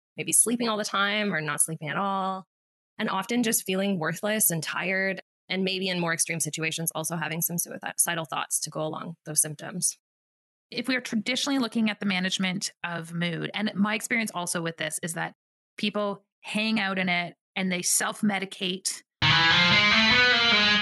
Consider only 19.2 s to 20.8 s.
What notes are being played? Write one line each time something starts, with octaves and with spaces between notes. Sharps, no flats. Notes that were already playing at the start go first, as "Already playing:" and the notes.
D#3
E3
F3
G#3
A3
B3
A#3
G#3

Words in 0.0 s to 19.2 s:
maybe sleeping all the time or not sleeping at all. And often just feeling worthless and tired. And maybe in more extreme situations, also having some suicidal thoughts to go along those symptoms. If we are traditionally looking at the management of mood, and my experience also with this is that people hang out in it and they self medicate